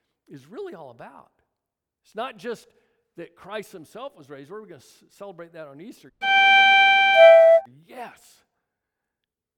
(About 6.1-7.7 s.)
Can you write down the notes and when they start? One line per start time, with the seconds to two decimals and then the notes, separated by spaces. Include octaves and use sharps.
6.25 G5
7.16 E5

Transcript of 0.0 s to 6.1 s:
is really all about. It's not just that Christ himself was raised. We're going to celebrate that on Easter.